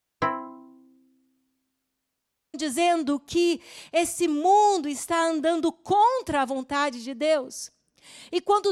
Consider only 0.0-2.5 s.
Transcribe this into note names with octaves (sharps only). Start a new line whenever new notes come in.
C4 E4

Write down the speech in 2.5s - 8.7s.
dizendo que esse mundo está andando contra a vontade de Deus. E quando